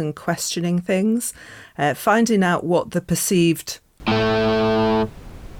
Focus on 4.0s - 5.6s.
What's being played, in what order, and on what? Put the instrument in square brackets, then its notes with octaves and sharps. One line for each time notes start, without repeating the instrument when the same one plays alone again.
[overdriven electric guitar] A2 A3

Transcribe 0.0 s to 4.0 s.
and questioning things, uh, finding out what the perceived